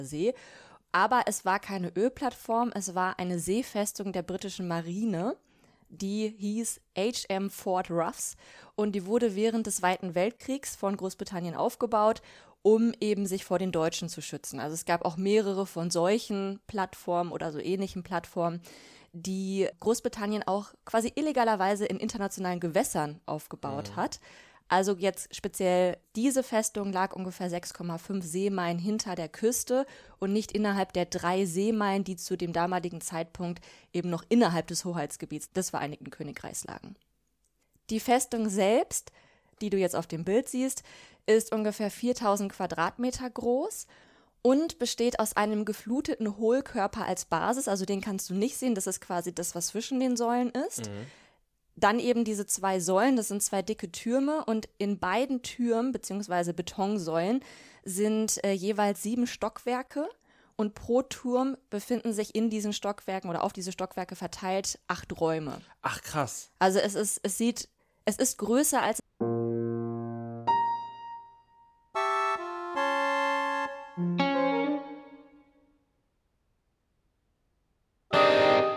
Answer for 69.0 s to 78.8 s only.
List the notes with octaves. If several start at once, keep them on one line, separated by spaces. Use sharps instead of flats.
A#2
A#5
G4 E5 A5 C#6 E6
F4
C#4 C#5 A5 C6
F3
C#4
C5
A#4
D4
D#3 C4 D4 G4 G#4 D#5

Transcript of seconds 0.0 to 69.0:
See. Aber es war keine Ölplattform, es war eine Seefestung der britischen Marine. Die hieß HM Fort Ruffs und die wurde während des Zweiten Weltkriegs von Großbritannien aufgebaut, um eben sich vor den Deutschen zu schützen. Also es gab auch mehrere von solchen Plattformen oder so ähnlichen Plattformen, die Großbritannien auch quasi illegalerweise in internationalen Gewässern aufgebaut hat. Also jetzt speziell diese Festung lag ungefähr 6,5 Seemeilen hinter der Küste und nicht innerhalb der drei Seemeilen, die zu dem damaligen Zeitpunkt eben noch innerhalb des Hoheitsgebiets des Vereinigten Königreichs lagen. Die Festung selbst, die du jetzt auf dem Bild siehst, ist ungefähr 4000 Quadratmeter groß und besteht aus einem gefluteten Hohlkörper als Basis, also den kannst du nicht sehen, das ist quasi das, was zwischen den Säulen ist. Dann eben diese zwei Säulen, das sind zwei dicke Türme und in beiden Türmen beziehungsweise Betonsäulen sind äh, jeweils sieben Stockwerke und pro Turm befinden sich in diesen Stockwerken oder auf diese Stockwerke verteilt acht Räume. Ach krass. Also es ist, es sieht, es ist größer, als